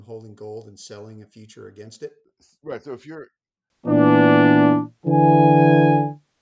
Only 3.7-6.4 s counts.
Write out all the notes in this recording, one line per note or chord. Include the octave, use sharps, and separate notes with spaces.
A#2 E3 B3 D4
D3 E3 G#5